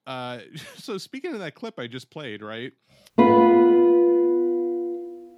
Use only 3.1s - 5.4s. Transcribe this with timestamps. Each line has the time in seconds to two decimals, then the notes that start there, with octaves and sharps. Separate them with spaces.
3.18 B3 F4 B4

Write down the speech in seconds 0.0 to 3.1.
uh, so speaking of that clip I just played, right?